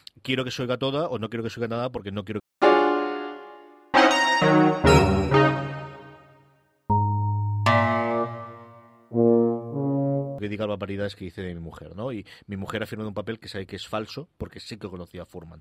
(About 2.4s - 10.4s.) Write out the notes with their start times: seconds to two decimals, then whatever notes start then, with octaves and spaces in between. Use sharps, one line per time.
2.62 D4 F4 F#4 G#4 C#5 D5
3.94 C4 C#4 D#4 E4 D#5 F#5
4.11 A#5
4.42 D#3 F#3
4.84 D#2 C#3 F#3 A#4 E6 D#7
5.01 G2
5.31 C#3 D#4
6.90 G#2 A#5
7.66 A#2 E5 G#5 B6
9.12 A#2
9.72 C#3